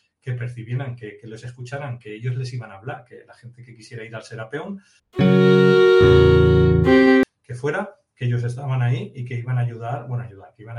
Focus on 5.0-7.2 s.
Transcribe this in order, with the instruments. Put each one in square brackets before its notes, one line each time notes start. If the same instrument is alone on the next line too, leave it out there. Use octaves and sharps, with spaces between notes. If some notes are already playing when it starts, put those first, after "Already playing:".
[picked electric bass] C#3 F#3 [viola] F#4 A#4
[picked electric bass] A1 E2 C#3
[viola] C4 G4